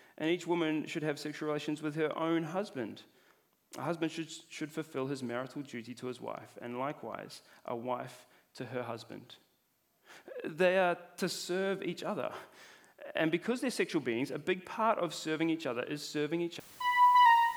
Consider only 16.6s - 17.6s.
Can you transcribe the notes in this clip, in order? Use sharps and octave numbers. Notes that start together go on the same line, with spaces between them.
B5
B5
A#5